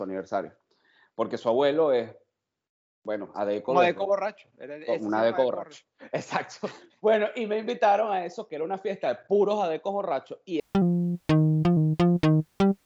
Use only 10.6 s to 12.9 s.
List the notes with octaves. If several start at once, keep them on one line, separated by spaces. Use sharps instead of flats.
G3
F3
D#3
F3
D#3
F3
D#3
G3